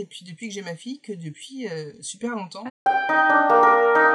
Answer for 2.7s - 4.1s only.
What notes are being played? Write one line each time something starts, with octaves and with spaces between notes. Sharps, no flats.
G5
D#4
D4
A#3
A#4
D#4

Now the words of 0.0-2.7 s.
puis depuis que j'ai ma fille, que depuis euh, super longtemps. Ah,